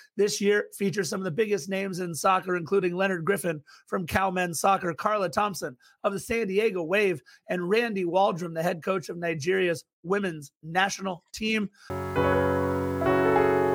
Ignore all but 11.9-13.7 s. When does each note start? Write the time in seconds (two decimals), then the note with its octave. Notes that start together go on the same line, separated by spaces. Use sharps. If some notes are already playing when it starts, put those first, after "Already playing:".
Already playing: F#2 C#3 F#3 C#5
12.16 F#2 C#3 F#3 B4
12.24 C#5
12.32 B4
13.01 E4
13.06 F#2 C#3 F#3 F#4
13.25 A4
13.36 G#4